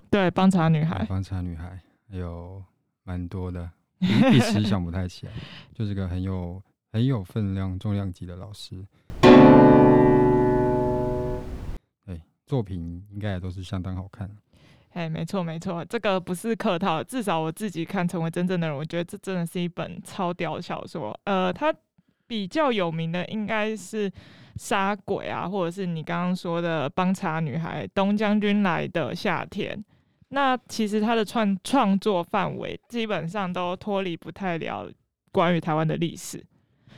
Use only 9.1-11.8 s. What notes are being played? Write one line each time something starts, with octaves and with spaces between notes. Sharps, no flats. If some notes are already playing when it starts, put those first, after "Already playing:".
B2 D3 A3 C4